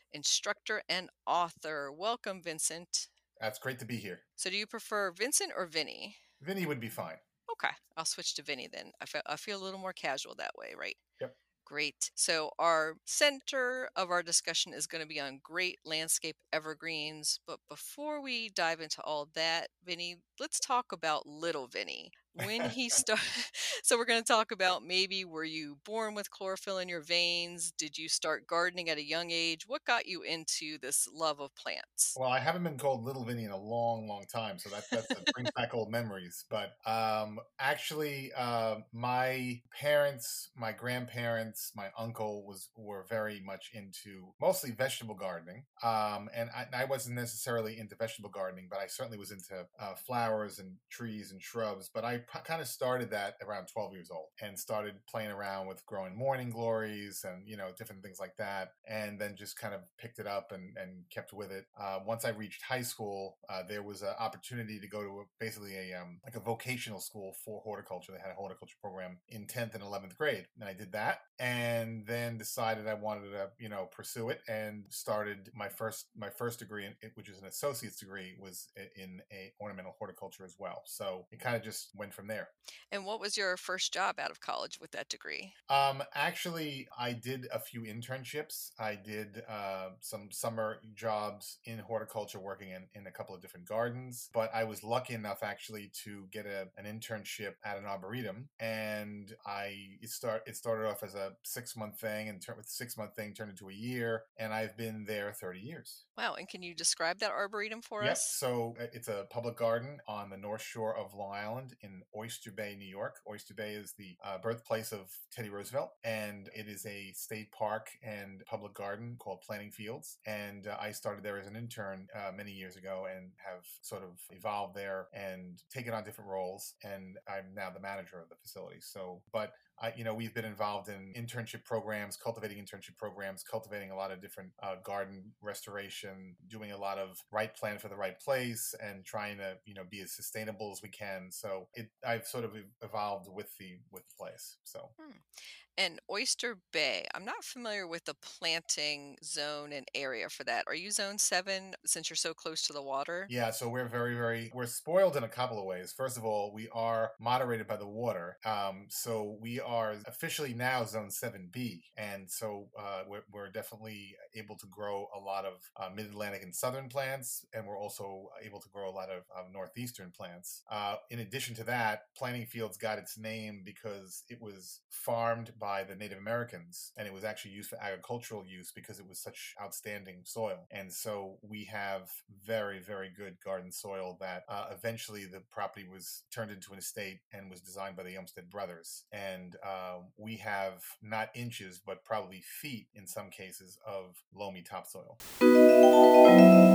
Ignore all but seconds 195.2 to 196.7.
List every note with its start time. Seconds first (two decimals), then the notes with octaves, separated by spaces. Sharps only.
195.41 B3 D#4 F#4 B4
195.55 D#5
195.69 E5
195.83 G5
195.93 A5
196.03 B4
196.14 D#5
196.24 F#3 B3 E4 C5
196.39 E5
196.52 E5